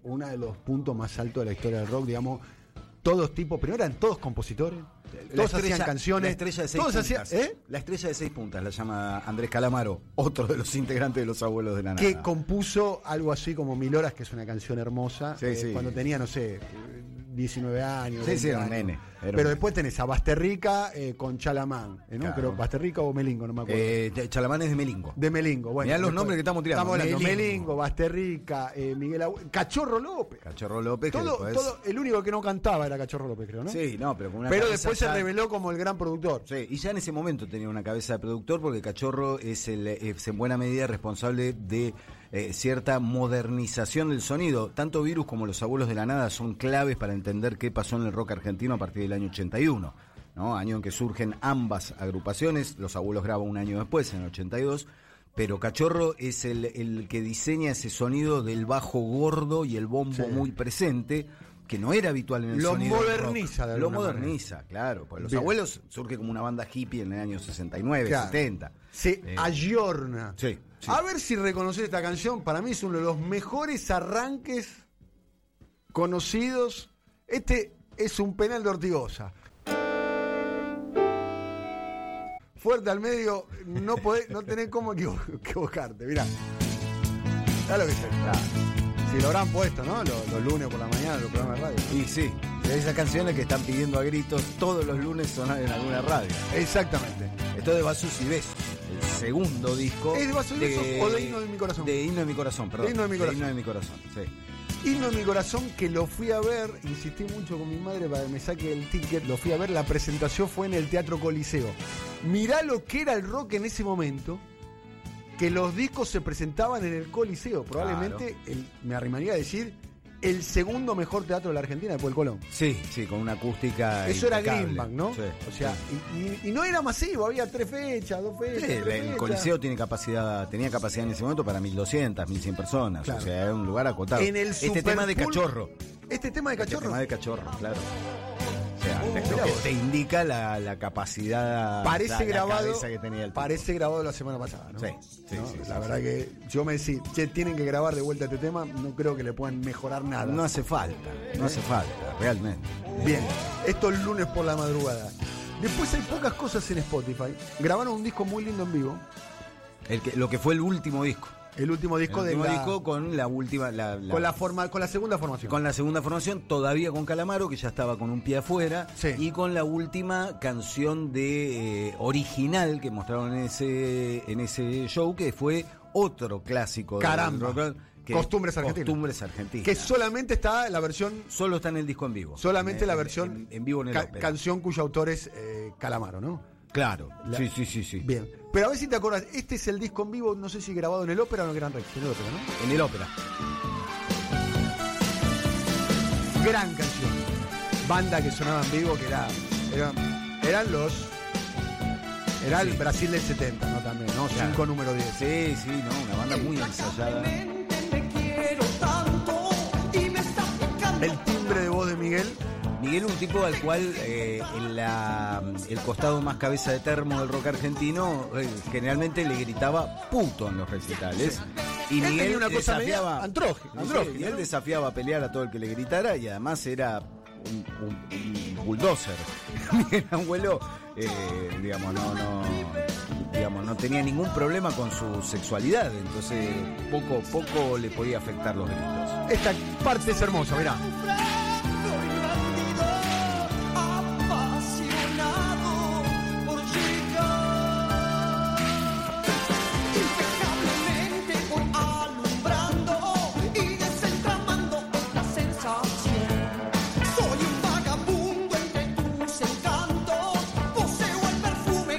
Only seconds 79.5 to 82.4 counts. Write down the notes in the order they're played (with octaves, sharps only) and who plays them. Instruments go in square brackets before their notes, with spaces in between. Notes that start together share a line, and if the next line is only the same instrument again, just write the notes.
[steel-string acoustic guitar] G#2 D3 C4 [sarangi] D4 [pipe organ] A4 B4 D#5
[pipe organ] G2 [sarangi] E4 [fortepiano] G4 A4
[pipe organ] F#5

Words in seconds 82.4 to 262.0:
Fuerte al medio, no podés, no tenés cómo equivo- equivocarte. Mirá. Ya lo que es. Si lo habrán puesto, ¿no? Los, los lunes por la mañana, los programas de radio. Y sí, de esas canciones que están pidiendo a gritos todos los lunes sonar en alguna radio. Exactamente. Esto de Vasos y Besos, el segundo disco. ¿Es de Vasos y Besos o de Himno de mi corazón? De Himno de mi corazón, perdón. De Himno de mi corazón. Himno de mi corazón, sí. Himno de mi corazón que lo fui a ver, insistí mucho con mi madre para que me saque el ticket, lo fui a ver, la presentación fue en el Teatro Coliseo. Mirá lo que era el rock en ese momento, que los discos se presentaban en el Coliseo, probablemente, el- me arrimaría a decir, el segundo mejor teatro de la Argentina después del Colón. Sí, sí, con una acústica. Eso era. Greenbank, ¿no? Sí, o sea, y, y- y no era masivo, había tres fechas, dos Sí, fechas. el, tres el fechas. Coliseo tiene capacidad, tenía capacidad en ese momento para 1200, 1100 personas. Claro. O sea, era un lugar acotado. En el este tema de cachorro. Este tema de Este cachorro. tema de cachorro, claro. Lo que te indica la, la capacidad. Parece la- la grabado. que tenía el parece grabado la semana pasada, ¿no? Sí, sí, ¿No? sí, La sí, verdad sí. que yo me decía, che, tienen que grabar de vuelta este tema, no creo que le puedan mejorar nada. No hace falta, no hace falta, realmente. Bien, esto el lunes por la madrugada. Después hay pocas cosas en Spotify. Grabaron un disco muy lindo en vivo. El que, lo que fue el último disco. El último disco el de último la, disco con la última. la- la- con la forma, con la segunda formación. con la segunda formación, todavía con Calamaro, que ya estaba con un pie afuera, Sí. y con la última canción de eh, original que mostraron en ese, en ese show, que fue otro clásico Caramba. roll, que- Costumbres Argentinas. Costumbres Argentinas. que solamente está la versión, Solo está en el disco en vivo. solamente En- la versión En, en vivo en el ca- ópera. canción cuyo autor es eh, Calamaro, ¿no? Claro, La- sí, sí, sí, sí. Bien. Pero a ver si te acuerdas, este es el disco en vivo, no sé si grabado en el ópera o en el Gran Rex, en el ópera, ¿no? En el ópera. gran canción. Banda que sonaba en vivo, que era, era- eran los. Era el. Brasil del 70, ¿no? También, ¿no? Claro. 5 número 10. Sí, sí, no, una banda muy ensayada. Me quiero tanto y me está picando. El timbre de voz de Miguel. Miguel, un tipo al cual eh, en la- el costado más cabeza de termo del rock argentino eh, generalmente le gritaba puto en los recitales. Y Él Miguel tenía una cosa desafiaba, él ¿no? desafiaba a pelear a todo el que le gritara y además era un, un- un bulldozer. Miguel Abuelo, eh, digamos, no, no, digamos, no tenía ningún problema con su sexualidad, entonces poco, poco le podía afectar los gritos. Esta parte es hermosa, mirá.